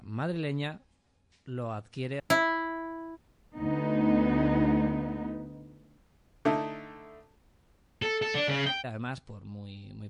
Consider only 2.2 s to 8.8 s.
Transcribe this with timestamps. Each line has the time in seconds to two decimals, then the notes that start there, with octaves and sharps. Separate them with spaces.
2.30 E4
3.56 D2 B3 D#4
6.45 D3 A3 D#4 E4
8.02 A4
8.22 A4
8.35 D4
8.49 C#3
8.66 G5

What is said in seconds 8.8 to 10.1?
además por muy, muy,